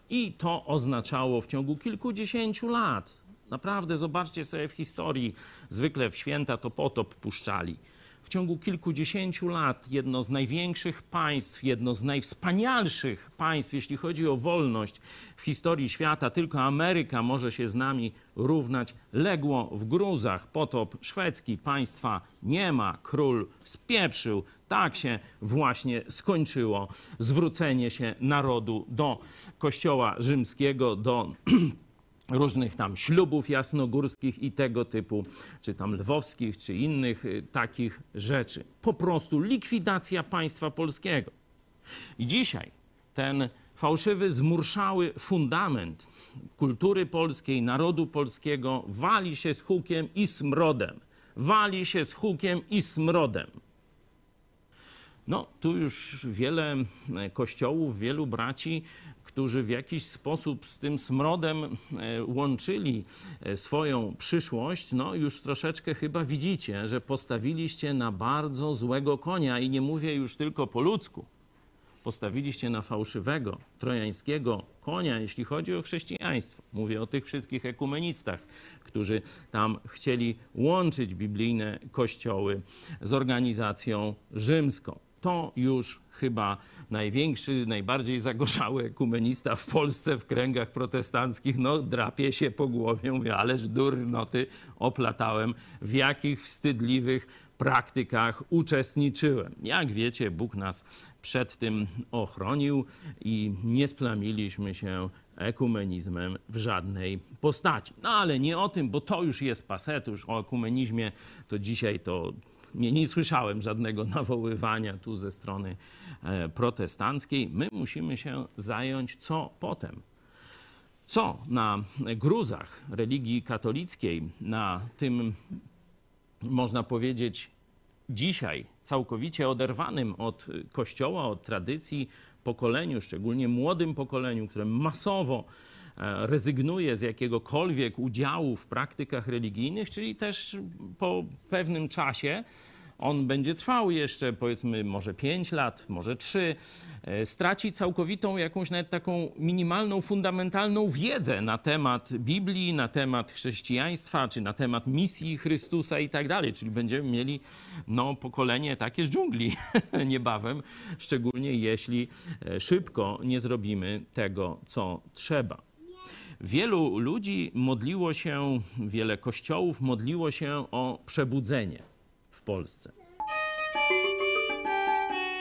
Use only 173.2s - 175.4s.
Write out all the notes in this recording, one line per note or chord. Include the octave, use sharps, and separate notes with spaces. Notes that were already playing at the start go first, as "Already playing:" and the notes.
Already playing: D#4
D#5
D#4 D5
F#4
G4
G4 D5
A4
D4
D#4 G4
D#4
D4 F#4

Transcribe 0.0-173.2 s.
I to oznaczało w ciągu kilkudziesięciu lat, naprawdę zobaczcie sobie w historii, zwykle w święta to potop puszczali. W ciągu kilkudziesięciu lat jedno z największych państw, jedno z najwspanialszych państw, jeśli chodzi o wolność w historii świata, tylko Ameryka może się z nami równać, legło w gruzach. Potop szwedzki, państwa nie ma, król spieprzył. Tak się właśnie skończyło zwrócenie się narodu do kościoła rzymskiego, do różnych tam ślubów jasnogórskich i tego typu, czy tam lwowskich, czy innych y, takich rzeczy. Po prostu likwidacja państwa polskiego. I dzisiaj ten fałszywy, zmurszały fundament kultury polskiej, narodu polskiego wali się z hukiem i smrodem. Wali się z hukiem i smrodem. No, tu już wiele e, kościołów, wielu braci, którzy w jakiś sposób z tym smrodem e, łączyli e, swoją przyszłość, no już troszeczkę chyba widzicie, że postawiliście na bardzo złego konia i nie mówię już tylko po ludzku. Postawiliście na fałszywego, trojańskiego konia, jeśli chodzi o chrześcijaństwo. Mówię o tych wszystkich ekumenistach, którzy tam chcieli łączyć biblijne kościoły z organizacją rzymską. To już chyba największy, najbardziej zagorzały ekumenista w Polsce w kręgach protestanckich, no drapie się po głowie, mówię, ależ durnoty oplatałem, w jakich wstydliwych praktykach uczestniczyłem. Jak wiecie, Bóg nas przed tym ochronił i nie splamiliśmy się ekumenizmem w żadnej postaci. No ale nie o tym, bo to już jest paset, już o ekumenizmie to dzisiaj to nie, nie słyszałem żadnego nawoływania tu ze strony e, protestanckiej. My musimy się zająć co potem. Co na gruzach religii katolickiej, na tym można powiedzieć dzisiaj całkowicie oderwanym od kościoła, od tradycji pokoleniu, szczególnie młodym pokoleniu, które masowo rezygnuje z jakiegokolwiek udziału w praktykach religijnych, czyli też po pewnym czasie on będzie trwał jeszcze powiedzmy może 5 lat, może 3, e, straci całkowitą jakąś nawet taką minimalną, fundamentalną wiedzę na temat Biblii, na temat chrześcijaństwa, czy na temat misji Chrystusa i tak dalej. Czyli będziemy mieli no, pokolenie takie z dżungli niebawem, szczególnie jeśli e, szybko nie zrobimy tego, co trzeba. Wielu ludzi modliło się, wiele kościołów modliło się o przebudzenie Polsce.